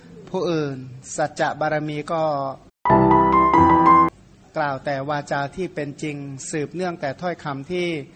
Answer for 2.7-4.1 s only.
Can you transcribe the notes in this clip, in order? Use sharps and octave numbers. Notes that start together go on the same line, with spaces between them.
B5
C2 C3 E3 A5
B5
C6
F2 E3 B5
B5
C6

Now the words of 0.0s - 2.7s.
ผู้อื่นสัจจะบารมีก็